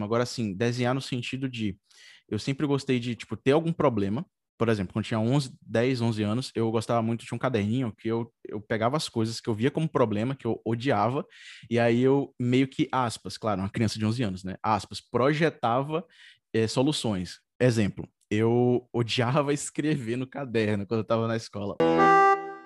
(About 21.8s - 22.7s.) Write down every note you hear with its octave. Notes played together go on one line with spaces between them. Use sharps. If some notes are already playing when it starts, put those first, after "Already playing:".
Already playing: E2 E3
G4